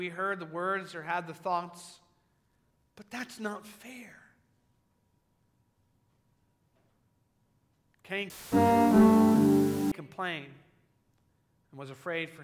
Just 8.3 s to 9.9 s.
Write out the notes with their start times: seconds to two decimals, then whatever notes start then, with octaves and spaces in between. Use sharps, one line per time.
8.53 G2 A#3
8.93 G3 A3
9.35 D3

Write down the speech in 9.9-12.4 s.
complained and was afraid for